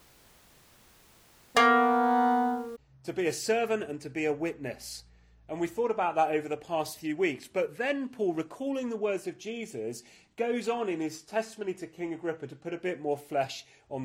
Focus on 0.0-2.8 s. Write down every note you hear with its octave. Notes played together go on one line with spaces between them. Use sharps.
A#3 B3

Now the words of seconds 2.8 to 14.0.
to be a servant and to be a witness. And we thought about that over the past few weeks. But then Paul, recalling the words of Jesus, goes on in his testimony to King Agrippa to put a bit more flesh on